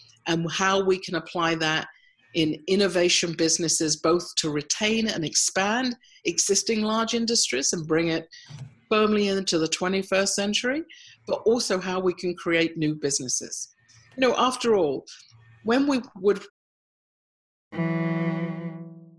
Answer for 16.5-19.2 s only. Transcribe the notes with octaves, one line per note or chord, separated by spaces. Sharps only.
E3 F#3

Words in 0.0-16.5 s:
and how we can apply that in innovation businesses, both to retain and expand existing large industries and bring it firmly into the 21st century, but also how we can create new businesses. You know, after all, when we would